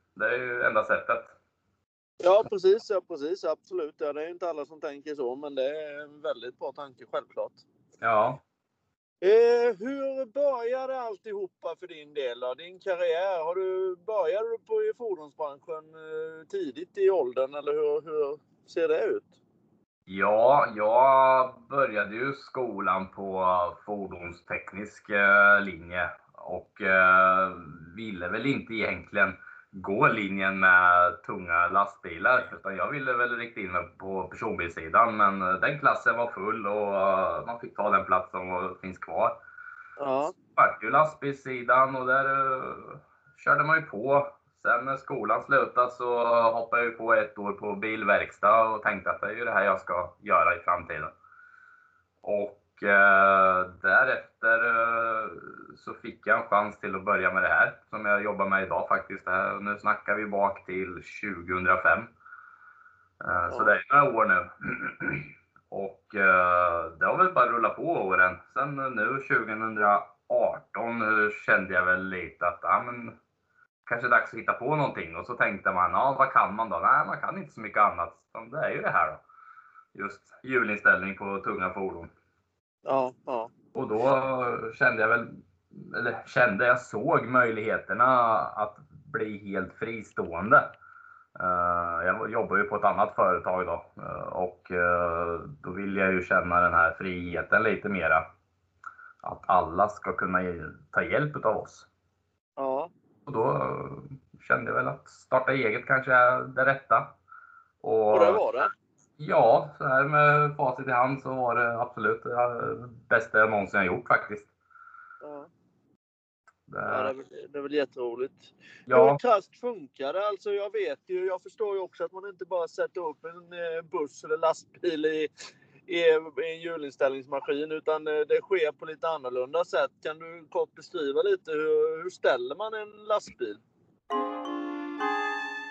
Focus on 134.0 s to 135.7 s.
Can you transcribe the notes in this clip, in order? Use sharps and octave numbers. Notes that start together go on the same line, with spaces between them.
C4 D4 G#4 F5 C6
D4 F4 C#6
C#4 G#4 A5 C6 C#6